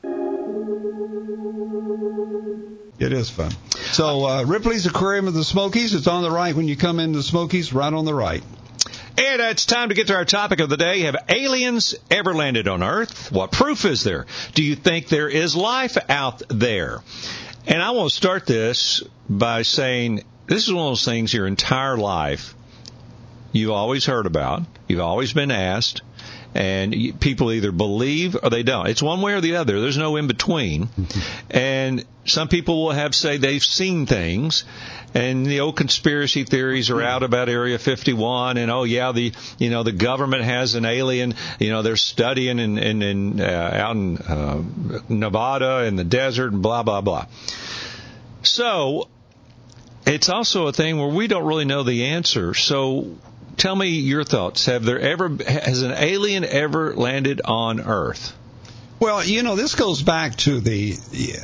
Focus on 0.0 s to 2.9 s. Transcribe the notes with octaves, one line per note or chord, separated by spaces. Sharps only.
C#4 F4 G4 D#5 G#5
A3 G#4